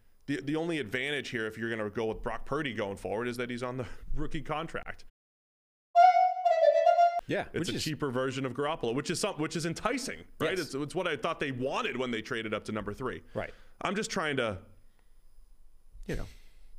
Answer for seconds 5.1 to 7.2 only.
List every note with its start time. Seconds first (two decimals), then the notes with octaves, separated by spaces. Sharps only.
5.95 F5
6.02 F#5
6.44 F5
6.49 E5
6.62 D5
6.73 E5
6.85 F5
6.97 F5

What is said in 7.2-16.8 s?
Yeah, it's a is- cheaper version of Garoppolo, which is some, which is enticing, right? Yes. It's, it's what I thought they wanted when they traded up to number three. Right. I'm just trying to, you know,